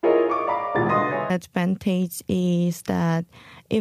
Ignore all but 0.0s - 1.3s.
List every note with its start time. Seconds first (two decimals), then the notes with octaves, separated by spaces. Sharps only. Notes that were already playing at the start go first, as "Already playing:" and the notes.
0.03 E4 F4 G#4 A#4 C#5 D#5
0.30 C#6 D6
0.47 D5 F5 A#5 B5 D6
0.74 D#1 C2 B2 G#3 F4 A6
0.89 D3 B4 D#5 C6 D#6 A#6
1.10 C#5 E5 G#5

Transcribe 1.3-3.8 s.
advantage is that it